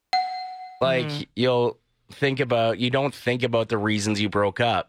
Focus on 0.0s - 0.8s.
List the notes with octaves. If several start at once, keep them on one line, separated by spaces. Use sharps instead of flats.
F#5